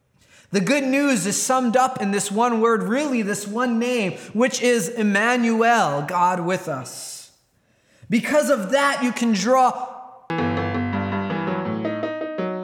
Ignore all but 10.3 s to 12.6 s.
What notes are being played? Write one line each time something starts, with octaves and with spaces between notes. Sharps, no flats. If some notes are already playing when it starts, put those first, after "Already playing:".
Already playing: E3
G1
G1
G1
G2
G2
E3
F#3
A2
D#4
D#4
D#4
F#3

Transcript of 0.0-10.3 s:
The good news is summed up in this one word, really, this one name, which is Emmanuel, God with us. Because of that, you can draw